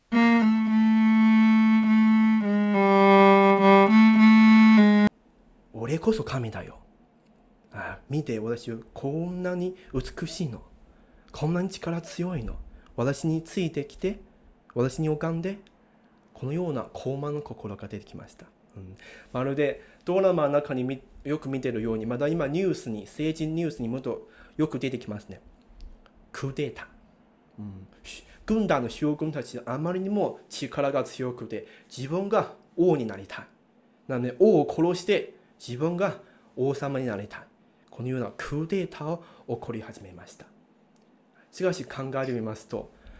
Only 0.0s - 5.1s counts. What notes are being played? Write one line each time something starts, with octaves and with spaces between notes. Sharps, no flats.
A#3
A3
A3
A3
G#3
G3
G3
A3
A3
G#3